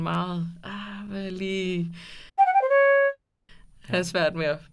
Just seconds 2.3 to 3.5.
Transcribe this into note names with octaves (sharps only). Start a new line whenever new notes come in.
G5
F#5
G5
C5
C#5